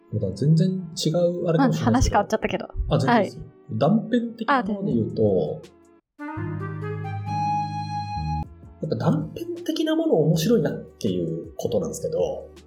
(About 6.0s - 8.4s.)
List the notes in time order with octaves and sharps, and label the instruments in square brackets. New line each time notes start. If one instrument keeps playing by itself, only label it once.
[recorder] D4
D#4
[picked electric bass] G#2 D#3 G3 [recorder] F4
[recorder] G4
G#4
G5
[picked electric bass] G#2 D#3 G3 D4 [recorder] G#5
[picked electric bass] D#2 D#3 A#3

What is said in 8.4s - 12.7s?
やっぱ断片的なもの面白いなっていうことなんですけど、